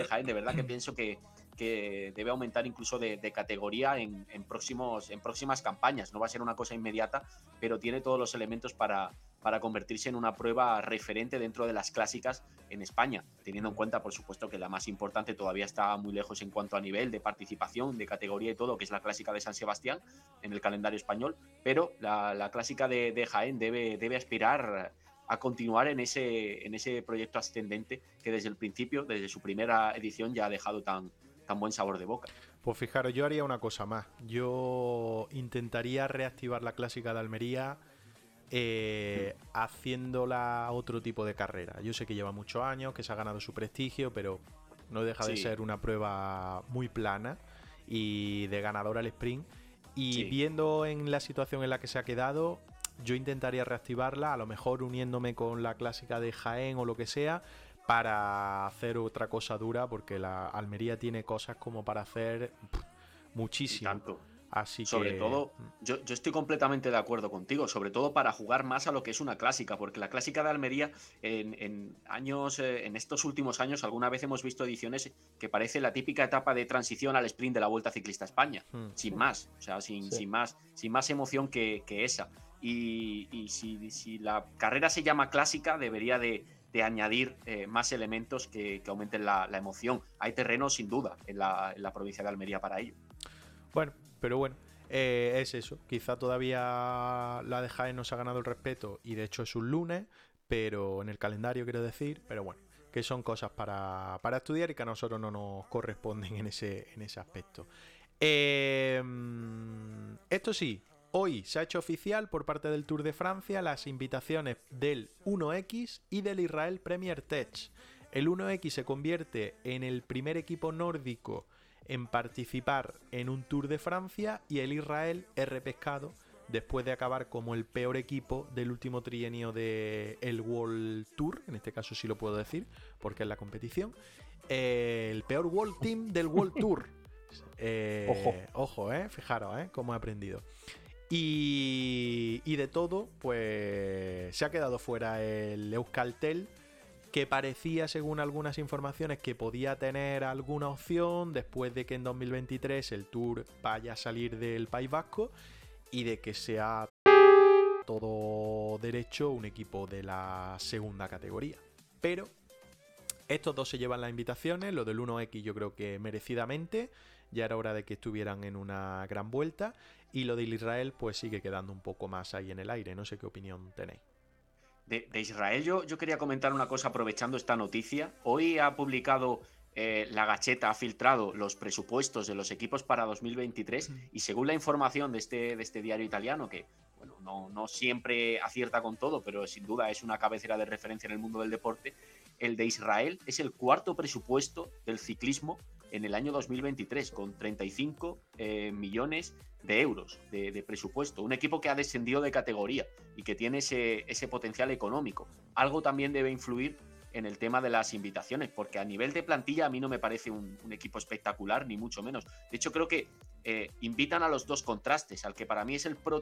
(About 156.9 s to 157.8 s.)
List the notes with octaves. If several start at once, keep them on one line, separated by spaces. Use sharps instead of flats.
G4 G#4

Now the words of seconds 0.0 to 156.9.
Jaén, de verdad que pienso que, que debe aumentar incluso de, categoría en, próximos, en próximas campañas. No va a ser una cosa inmediata, pero tiene todos los elementos para, para convertirse en una prueba referente dentro de las clásicas en España, teniendo en cuenta, por supuesto, que la más importante todavía está muy lejos en cuanto a nivel de participación, de categoría y todo, que es la clásica de San Sebastián en el calendario español, pero la, clásica de, Jaén debe, debe aspirar a continuar en ese, en ese proyecto ascendente que desde el principio, desde su primera edición, ya ha dejado tan, tan buen sabor de boca. Pues fijaros, yo haría una cosa más. Yo intentaría reactivar la clásica de Almería eh, haciéndola otro tipo de carrera. Yo sé que lleva muchos años, que se ha ganado su prestigio, pero no deja de ser una prueba muy plana y de ganador al sprint. Y viendo en la situación en la que se ha quedado, yo intentaría reactivarla, a lo mejor uniéndome con la clásica de Jaén o lo que sea, para hacer otra cosa dura, porque la Almería tiene cosas como para hacer muchísimo. Así sobre todo, mm. yo, estoy completamente de acuerdo contigo, sobre todo para jugar más a lo que es una clásica, porque la clásica de Almería en, años, eh, en estos últimos años, alguna vez hemos visto ediciones que parece la típica etapa de transición al sprint de la Vuelta Ciclista España, mm. sin más, o sea, sin, sin, más, sin más emoción que, esa. Y, si, la carrera se llama clásica, debería de, añadir eh, más elementos que, aumenten la, emoción. Hay terreno, sin duda, en la, en la provincia de Almería para ello. Bueno, pero bueno, eh, es eso. Quizá todavía la de Jaén nos ha ganado el respeto y de hecho es un lunes, pero en el calendario quiero decir, pero bueno, que son cosas para, estudiar y que a nosotros no nos corresponden en ese, en ese aspecto. Em, esto sí, hoy se ha hecho oficial por parte del Tour de Francia las invitaciones del 1X y del Israel Premier Tech. El 1X se convierte en el primer equipo nórdico en participar en un Tour de Francia y el Israel es repescado después de acabar como el peor equipo del último trienio del el World Tour, en este caso sí lo puedo decir, porque es la competición, eh, el peor World Team del World Tour. Eh, ojo, ojo, eh, fijaros, eh, cómo he aprendido. Y, y de todo, pues se ha quedado fuera el Euskaltel, que parecía, según algunas informaciones, que podía tener alguna opción después de que en 2023 el Tour vaya a salir del País Vasco y de que sea